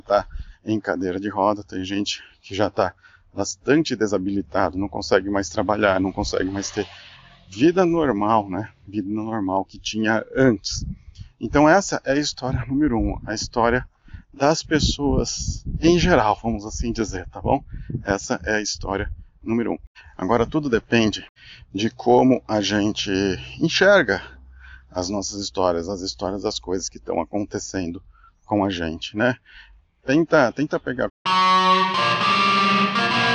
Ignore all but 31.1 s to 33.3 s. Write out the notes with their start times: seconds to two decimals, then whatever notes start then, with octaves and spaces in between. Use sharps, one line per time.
31.26 F#3
31.94 F3 D5
32.21 G3 G#3
32.95 A#3 F4
33.11 B2 A#3